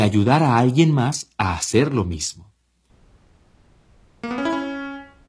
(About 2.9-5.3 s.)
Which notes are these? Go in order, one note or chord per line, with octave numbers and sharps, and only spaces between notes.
A#3
B3
C#4
E4
C#4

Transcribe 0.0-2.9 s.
ayudar a alguien más a hacer lo mismo.